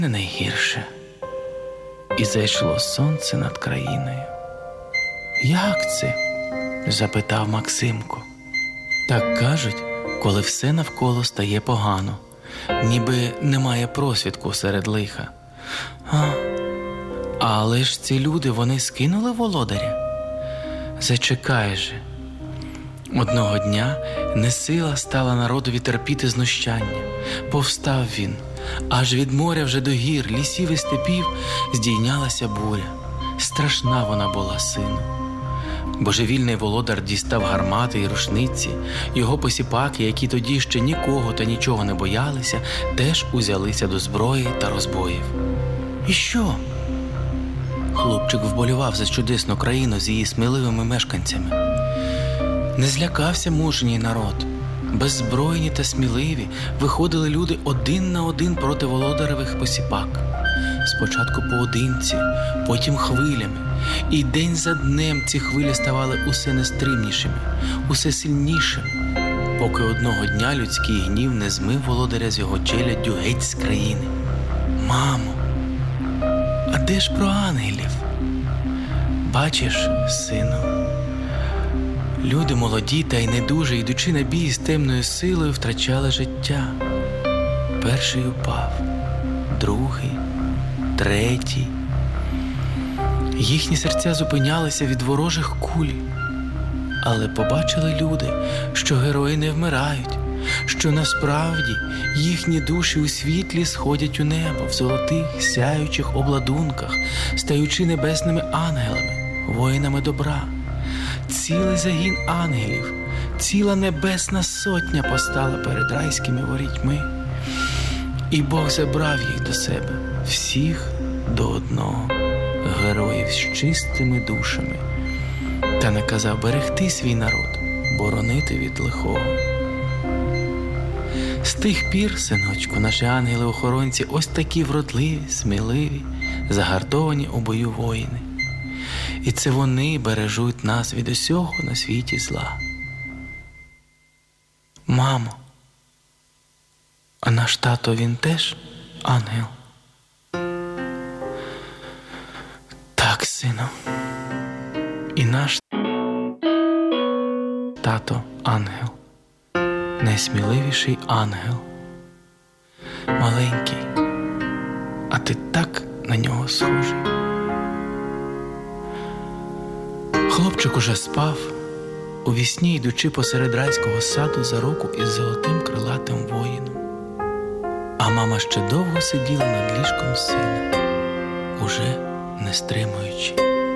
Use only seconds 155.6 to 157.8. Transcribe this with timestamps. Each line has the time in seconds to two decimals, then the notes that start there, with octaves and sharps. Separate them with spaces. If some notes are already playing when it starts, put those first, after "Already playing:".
155.73 F#2 B2 G#3
155.84 B2 F#3 A4 C#5
156.43 E4 D#5
156.92 B3 B4 C#5